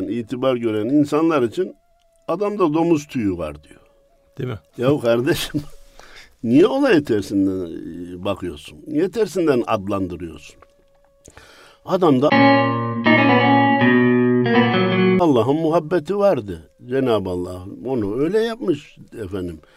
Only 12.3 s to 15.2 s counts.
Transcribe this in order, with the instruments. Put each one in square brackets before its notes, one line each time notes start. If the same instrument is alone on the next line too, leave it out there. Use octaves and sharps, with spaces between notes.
[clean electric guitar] A#2 C#4
A#2 D#4
C#4
B3
C#4
B2
A#3
A#2 B3
F#3
F#3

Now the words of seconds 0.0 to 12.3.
itibar gören insanlar için adamda domuz tüyü var diyor. Değil mi? Yahu kardeşim niye olay tersinden e, bakıyorsun? Niye tersinden adlandırıyorsun? Adamda